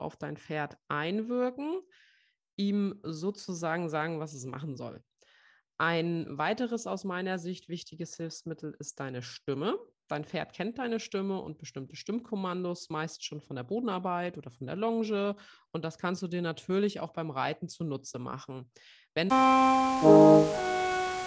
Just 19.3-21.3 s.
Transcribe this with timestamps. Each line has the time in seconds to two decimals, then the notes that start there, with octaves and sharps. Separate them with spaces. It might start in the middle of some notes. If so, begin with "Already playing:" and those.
Already playing: C4
20.03 D#3 G#3 D#4 G#4
20.56 F#4